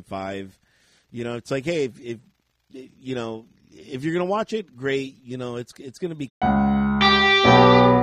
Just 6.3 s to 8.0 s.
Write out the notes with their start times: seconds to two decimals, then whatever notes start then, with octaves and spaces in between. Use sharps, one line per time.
6.42 C#2 F#5
7.02 G4
7.45 B1 B3